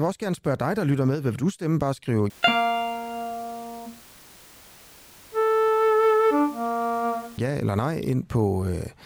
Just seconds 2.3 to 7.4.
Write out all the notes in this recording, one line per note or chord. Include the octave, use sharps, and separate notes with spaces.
A#3 F5
A4
D4
A#3